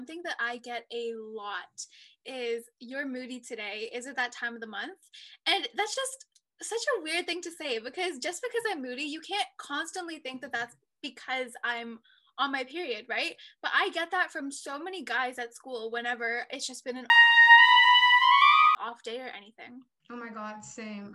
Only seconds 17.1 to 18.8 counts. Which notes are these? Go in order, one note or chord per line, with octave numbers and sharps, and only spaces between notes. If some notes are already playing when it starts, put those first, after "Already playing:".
Already playing: A#5
B5
C6
C#6
D6
D#6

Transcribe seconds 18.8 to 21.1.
off day or anything. Oh my God, same.